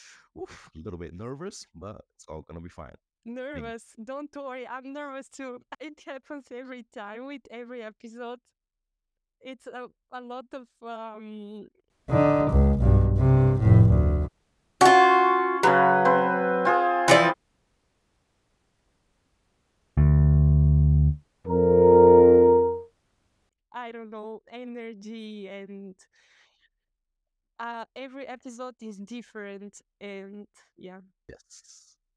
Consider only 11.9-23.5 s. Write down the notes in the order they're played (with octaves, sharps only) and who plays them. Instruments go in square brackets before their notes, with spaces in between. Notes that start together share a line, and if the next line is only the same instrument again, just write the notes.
[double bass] D3 D#4
C#2
B1 G2
G2 C3
F1 A2
D2
[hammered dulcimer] C#4 [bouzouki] F4 F#4
[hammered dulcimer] C#3 B4 [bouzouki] F#3
[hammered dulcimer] C4 B4
C4 F4 G#4
[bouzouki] E3 F3 D5
[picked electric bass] D2
[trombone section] F2 A#4